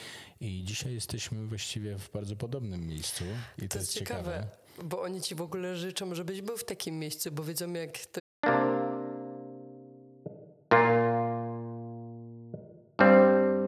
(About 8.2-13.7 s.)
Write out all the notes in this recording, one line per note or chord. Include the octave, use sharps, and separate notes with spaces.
C3 A#3 D4
A#2 A#3 F4
G2 G3 C4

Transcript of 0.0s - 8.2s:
I dzisiaj jesteśmy właściwie w bardzo podobnym miejscu i to, to jest ciekawe. ciekawe. Bo oni ci w ogóle życzą, żebyś był w takim miejscu, bo wiedzą, jak to